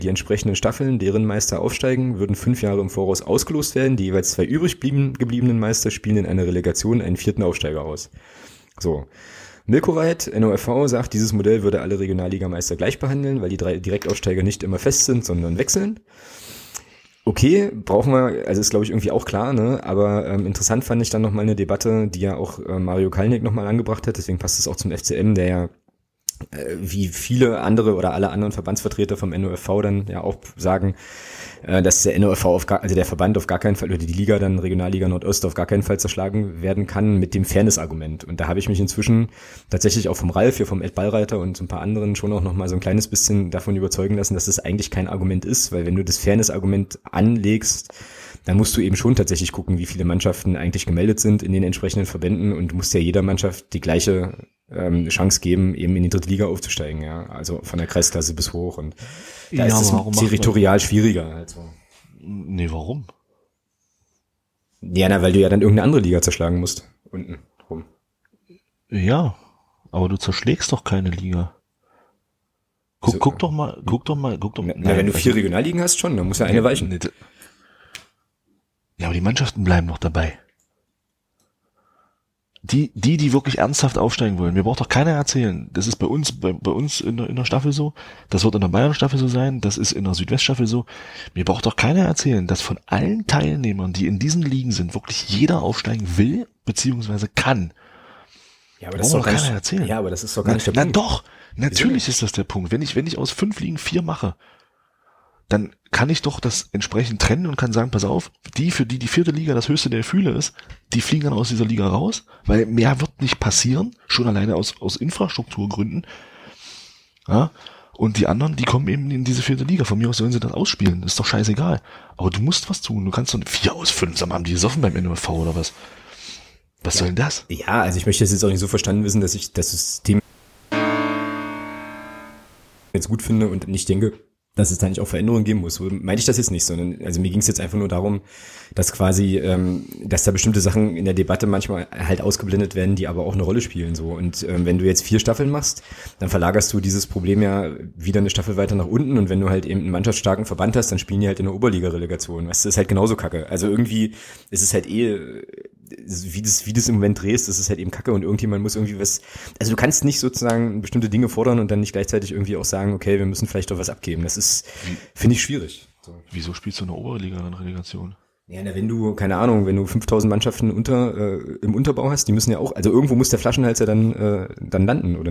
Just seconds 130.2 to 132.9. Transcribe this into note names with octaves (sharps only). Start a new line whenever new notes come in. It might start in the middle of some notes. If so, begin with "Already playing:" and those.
A2 D4 D#4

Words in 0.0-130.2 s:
Die entsprechenden Staffeln, deren Meister aufsteigen, würden fünf Jahre im Voraus ausgelost werden. Die jeweils zwei übrig gebliebenen Meister spielen in einer Relegation einen vierten Aufsteiger aus. So. Milkoweit, NOFV, sagt, dieses Modell würde alle Regionalligameister gleich behandeln, weil die drei Direktaufsteiger nicht immer fest sind, sondern wechseln okay, brauchen wir, also ist glaube ich irgendwie auch klar, ne? Aber ähm, interessant fand ich dann nochmal eine Debatte, die ja auch äh, Mario Kalnick nochmal angebracht hat, deswegen passt es auch zum FCM, der ja wie viele andere oder alle anderen Verbandsvertreter vom NOFV dann ja auch sagen, äh, dass der NOFV auf gar, also der Verband auf gar keinen Fall oder die Liga dann Regionalliga Nordost auf gar keinen Fall zerschlagen werden kann mit dem Fairness-Argument. Und da habe ich mich inzwischen tatsächlich auch vom Ralf hier vom Ed Ballreiter und ein paar anderen schon auch noch mal so ein kleines bisschen davon überzeugen lassen, dass das eigentlich kein Argument ist, weil wenn du das Fairness-Argument anlegst, dann musst du eben schon tatsächlich gucken, wie viele Mannschaften eigentlich gemeldet sind in den entsprechenden Verbänden und musst ja jeder Mannschaft die gleiche ähm, Chance geben, eben in die dritte Liga aufzusteigen, ja. Also von der Kreisklasse bis hoch und da ja, ist es territorial schwieriger. Also. Nee, warum? Ja, na, weil du ja dann irgendeine andere Liga zerschlagen musst. Unten rum. Ja, aber du zerschlägst doch keine Liga. Guck, so, guck doch mal, guck doch mal, guck doch mal. Na, wenn du vier also, Regionalligen hast, schon, dann muss ja eine weichen. Ja, aber die Mannschaften bleiben noch dabei. Die, die, die wirklich ernsthaft aufsteigen wollen. Mir braucht doch keiner erzählen. Das ist bei uns, bei, bei uns in der, in der Staffel so. Das wird in der Bayern-Staffel so sein. Das ist in der Südwest-Staffel so. Mir braucht doch keiner erzählen, dass von allen Teilnehmern, die in diesen Ligen sind, wirklich jeder aufsteigen will, beziehungsweise kann. Ja, aber das ist doch keiner nicht, erzählen. Ja, aber das ist doch gar nicht der Punkt. Na doch, natürlich ist das der Punkt. Wenn ich, wenn ich aus fünf Ligen vier mache, dann kann ich doch das entsprechend trennen und kann sagen, pass auf, die, für die die vierte Liga das höchste der Gefühle ist, die fliegen dann aus dieser Liga raus, weil mehr wird nicht passieren, schon alleine aus, aus Infrastrukturgründen. Ja, und die anderen, die kommen eben in diese vierte Liga. Von mir aus sollen sie das ausspielen. Ist doch scheißegal. Aber du musst was tun. Du kannst doch vier aus fünf, sag mal, haben die gesoffen beim NOV oder was? Was ja. soll denn das? Ja, also ich möchte das jetzt auch nicht so verstanden wissen, dass ich das System